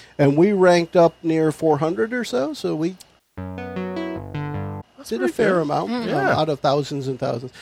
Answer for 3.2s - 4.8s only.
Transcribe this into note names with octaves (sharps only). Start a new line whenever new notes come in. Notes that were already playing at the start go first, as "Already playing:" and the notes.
F#2
B3
F#3
E4
G1
D3
G2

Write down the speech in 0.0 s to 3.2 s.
and we ranked up near 400 or so. So we